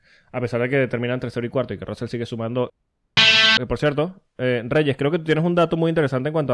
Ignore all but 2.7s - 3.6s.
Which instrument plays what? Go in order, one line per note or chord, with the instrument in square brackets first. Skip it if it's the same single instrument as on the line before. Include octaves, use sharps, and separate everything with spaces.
[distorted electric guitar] A3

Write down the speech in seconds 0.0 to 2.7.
a pesar de que terminan tercero y cuarto y que Russell sigue sumando.